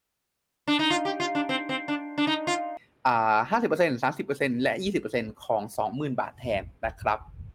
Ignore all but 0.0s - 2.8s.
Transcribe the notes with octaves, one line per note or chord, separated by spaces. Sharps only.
D4
D#4
F4
G4
F4
D4
C4
C4
D4
D4
D#4
F4